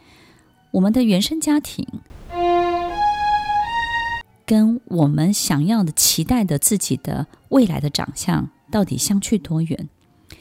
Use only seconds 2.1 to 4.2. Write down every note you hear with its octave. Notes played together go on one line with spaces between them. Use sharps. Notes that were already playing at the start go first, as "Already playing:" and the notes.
F4
G#5
A#5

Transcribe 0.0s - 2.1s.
我们的原生家庭